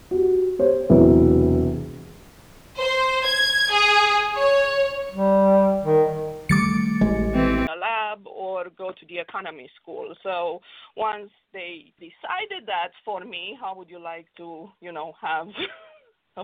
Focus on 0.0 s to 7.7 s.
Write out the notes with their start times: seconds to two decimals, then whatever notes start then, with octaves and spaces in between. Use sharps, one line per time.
0.11 F#4 G4
0.59 G4 C5 C#5
0.90 E1 C3 F#3 E4 B4
2.79 C5
3.26 G#6
3.72 G#4
4.37 C#5
5.11 G3
5.83 D#3
6.49 D#3 G3 A3 D6 A6 C#7
7.01 A1 G#3
7.33 E3 C4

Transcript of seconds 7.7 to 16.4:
a lab or go to the economy school. So once they decided that for me, how would you like to, you know, have a